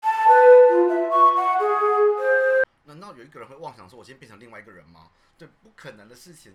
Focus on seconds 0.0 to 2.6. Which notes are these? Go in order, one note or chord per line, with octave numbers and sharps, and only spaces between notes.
A5
B4
F4
E5
C#6
F#5
G#4
C5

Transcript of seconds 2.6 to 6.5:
难道有一个人会妄想说，我今天变成另外一个人吗？对，不可能的事情。